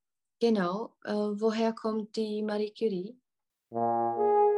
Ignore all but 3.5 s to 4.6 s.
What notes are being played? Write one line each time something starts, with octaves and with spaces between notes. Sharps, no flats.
A#2
G#4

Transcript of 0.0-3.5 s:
Genau. Äh, woher kommt die Marie Curie?